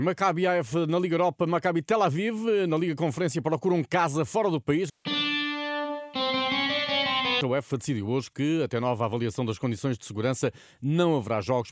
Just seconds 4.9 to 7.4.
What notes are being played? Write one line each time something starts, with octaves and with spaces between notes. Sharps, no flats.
D4
C4
C4
C#4
D4
C#4
C4
B3